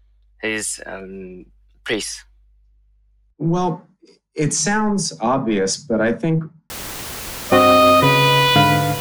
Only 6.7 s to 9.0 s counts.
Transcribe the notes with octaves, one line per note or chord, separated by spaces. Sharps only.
G2 C4 F#4 D#5
C#3 B4
G#2 D3 F5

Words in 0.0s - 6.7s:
his um, place? Well, it sounds obvious, but I think